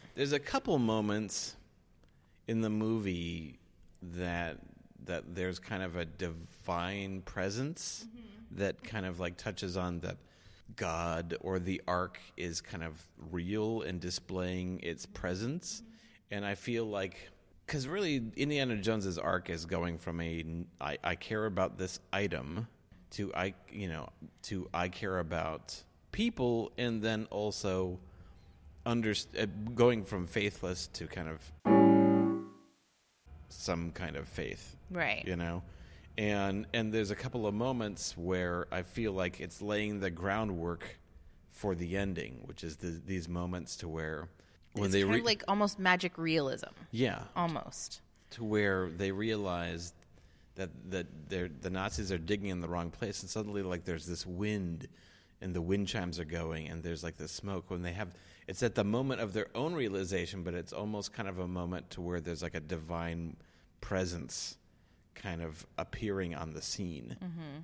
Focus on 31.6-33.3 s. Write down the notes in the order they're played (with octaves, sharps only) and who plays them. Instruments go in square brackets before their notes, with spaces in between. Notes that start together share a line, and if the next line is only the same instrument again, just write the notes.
[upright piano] A2 G3 C#4